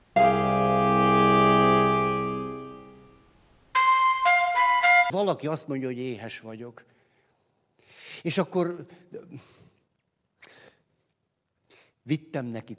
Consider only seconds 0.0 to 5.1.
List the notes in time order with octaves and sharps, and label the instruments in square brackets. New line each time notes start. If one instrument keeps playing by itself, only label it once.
[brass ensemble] C2 [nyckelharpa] G4 G#4 [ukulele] F5
[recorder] C6
F5
B5
F5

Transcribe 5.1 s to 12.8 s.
valaki azt mondja, hogy éhes vagyok. És akkor vittem neki